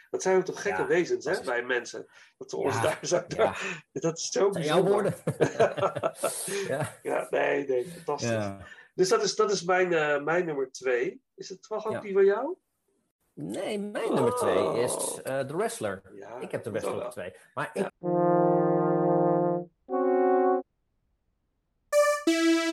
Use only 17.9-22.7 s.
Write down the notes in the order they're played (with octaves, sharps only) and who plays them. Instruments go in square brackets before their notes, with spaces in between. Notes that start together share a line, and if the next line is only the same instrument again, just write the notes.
[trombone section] D#3 F3
C4 C#4 F#4
[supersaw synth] D5
E4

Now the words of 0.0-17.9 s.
Dat zijn ook toch gekke wezens hè, bij mensen. Dat ze ons Ja, daar zo... Dat is zo zijn jouw bijzonder. woorden. ja. Ja, nee, nee, fantastisch. Dus dat is, dat is mijn, eh, mijn nummer twee. Is het toch ook die van jou? Nee, mijn nummer twee Oh. is eh The Wrestler. Ja, ik heb The Wrestler op twee. Maar Ja.